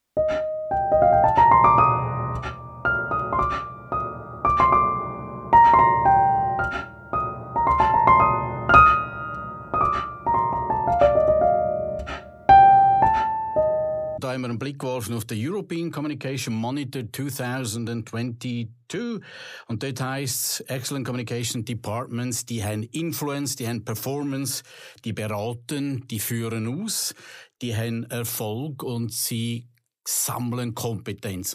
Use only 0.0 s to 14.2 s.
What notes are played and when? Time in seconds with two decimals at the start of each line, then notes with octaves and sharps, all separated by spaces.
0.17 D#5
0.71 G5
0.92 D#5
1.02 F5
1.12 G5
1.24 A5
1.37 A#5
1.51 C6
1.64 D6
1.78 D#6
2.85 F6
3.11 D#6
3.33 C6
3.39 D6
3.92 D#6
4.45 D6
4.60 C6
4.72 D6
5.53 A#5
5.73 C6
5.79 A#5
6.05 G5
6.59 F6
7.13 D#6
7.56 A#5
7.67 C6
7.80 A5
7.94 A#5
8.07 C6
8.20 D#6
8.69 F6
8.74 D#6
9.74 D#6
9.81 D6
10.26 A#5
10.34 C6
10.53 A#5
10.70 A5
10.87 F5
11.01 D5
11.15 D#5
11.28 D#5
11.41 F5
12.49 G5
13.02 A5
13.56 D#5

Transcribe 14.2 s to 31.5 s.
da haben wir einen Blick geworfen auf den European Communication Monitor 2022. Und dort heisst Excellent Communication Departments, die haben Influence, die haben Performance, die beraten, die führen aus, die haben Erfolg und sie sammeln Kompetenz.